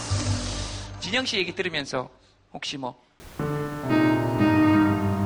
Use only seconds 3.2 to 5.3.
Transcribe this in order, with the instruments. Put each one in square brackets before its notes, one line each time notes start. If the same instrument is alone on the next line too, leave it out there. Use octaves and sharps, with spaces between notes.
[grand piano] D3
C3
[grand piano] A#2 [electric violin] D#4
[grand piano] G#2
[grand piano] G2 [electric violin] D#4
[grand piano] G#2
G2
G2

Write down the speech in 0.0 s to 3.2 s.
진영 씨 얘기 들으면서 혹시 뭐